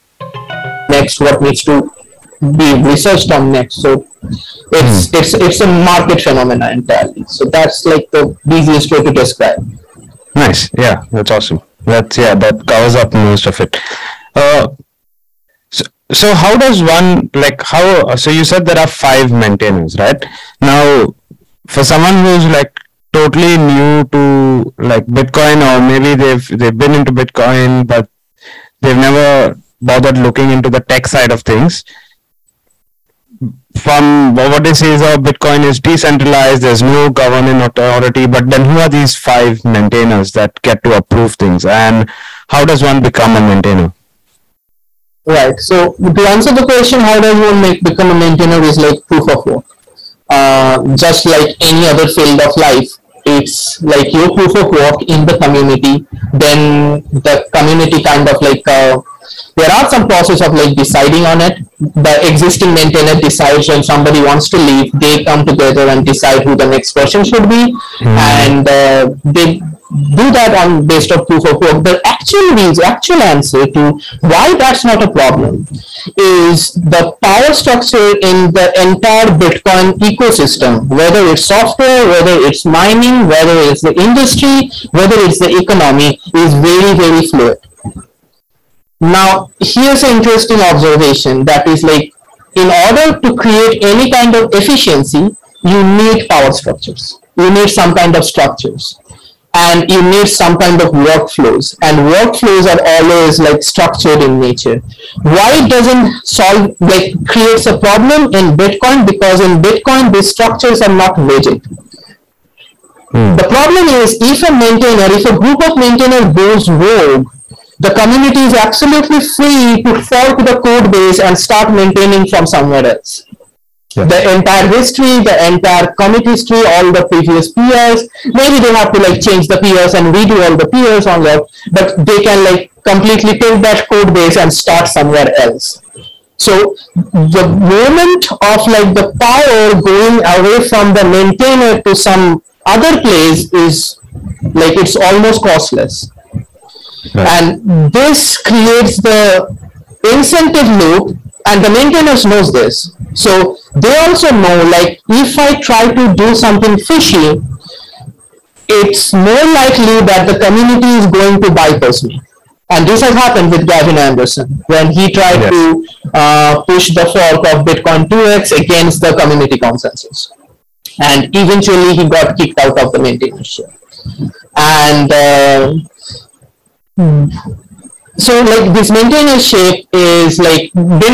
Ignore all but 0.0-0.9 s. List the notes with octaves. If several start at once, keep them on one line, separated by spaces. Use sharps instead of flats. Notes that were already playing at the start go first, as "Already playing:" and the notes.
C5 C#5
G#4 A5 C6
E4 D#5 F#5
C3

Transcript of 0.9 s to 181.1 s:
next, what needs to be researched on next. So it's it's it's a market phenomena entirely. So that's like the easiest way to describe. Nice. Yeah, that's awesome. That's yeah, that covers up most of it. Uh, so, how does one like how? Uh, so you said there are five maintainers, right? Now, for someone who's like totally new to like Bitcoin, or maybe they've they've been into Bitcoin, but they've never bothered looking into the tech side of things. From what they say is, oh, Bitcoin is decentralized. There's no governing authority. But then, who are these five maintainers that get to approve things, and how does one become a maintainer? Right. So to answer the question, how does one make become a maintainer is like proof of work. Uh, just like any other field of life, it's like your proof of work in the community. Then the community kind of like uh, there are some process of like deciding on it. The existing maintainer decides when somebody wants to leave, they come together and decide who the next person should be, and uh, they do that on based on proof of work. The actual reason, actual answer to why that's not a problem is the power structure in the entire Bitcoin ecosystem, whether it's software, whether it's mining, whether it's the industry, whether it's the economy, is very, very fluid. Now, here's an interesting observation that is like, in order to create any kind of efficiency, you need power structures. You need some kind of structures. And you need some kind of workflows. And workflows are always like structured in nature. Why it doesn't solve like creates a problem in bitcoin? Because in bitcoin these structures are not rigid. Hmm. The problem is if a maintainer if a group of maintainers goes rogue the community is absolutely free to fork the code base and start maintaining from somewhere else the entire history, the entire commit history, all the previous PRs. Maybe they have to like change the PRs and redo all the PRs on that, but they can like completely take that code base and start somewhere else. So the moment of like the power going away from the maintainer to some other place is like it's almost costless. And this creates the incentive loop and the maintainers knows this. So they also know like if I try to do something fishy, it's more likely that the community is going to bypass me. And this has happened with Gavin Andresen when he tried Yes. to uh, push the fork of Bitcoin 2x against the community consensus. And eventually he got kicked out of the maintainership. And uh, Hmm. so like this maintainership is like then